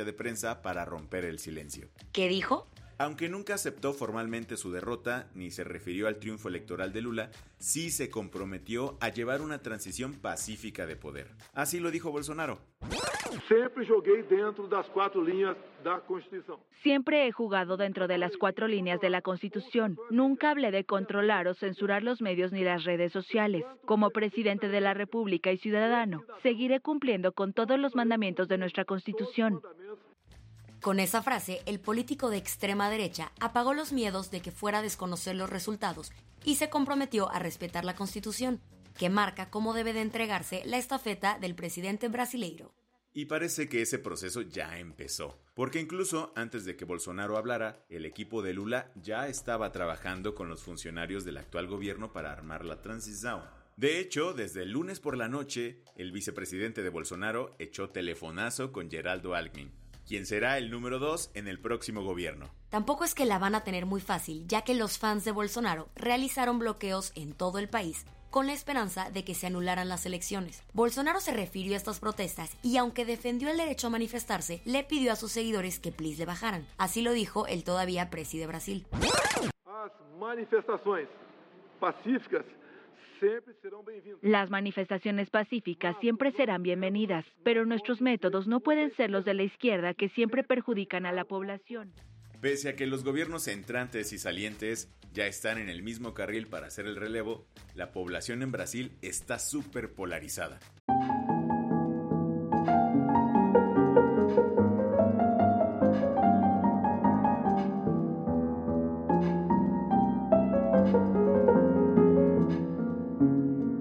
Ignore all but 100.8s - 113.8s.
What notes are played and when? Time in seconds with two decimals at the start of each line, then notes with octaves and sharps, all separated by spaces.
100.88 C3 G5
101.09 G#5
101.29 E3 G#5
101.50 G#5
101.71 E3
102.11 E3
102.52 E3 G#5
102.68 F5
102.73 G5
102.94 C#3
103.09 G#5
103.15 A#5
103.35 G3 G#5
103.55 A#4
103.76 C#3 G4
103.96 A#4
104.17 G#3 G#4
104.37 A#4
104.57 G#2 A#4
104.78 C5
104.92 C#5
104.99 G#2 E5
105.19 F5
105.39 G#2 F5
105.60 E5
105.81 G#1 C5
106.02 C#5
106.17 G5
106.22 G2 F5
106.43 G5
106.63 G#1 A#5
106.84 G#5
107.04 G#1 A#5
107.24 G#5
107.45 G3 G5
107.87 E3
108.27 E2
108.68 E2
109.09 F3 G#5
109.50 C2 A#5
109.91 C2 G5
110.32 C2 E5
110.53 C#5
110.73 G1 C5
110.94 A#4
111.14 G1 G#4
111.27 C#5
111.34 C5
111.48 A#4
111.55 F2 C5
111.76 G#4
111.97 F2 G#4
112.16 C#5
112.37 E3
112.78 A#3
113.20 C#3
113.60 A#3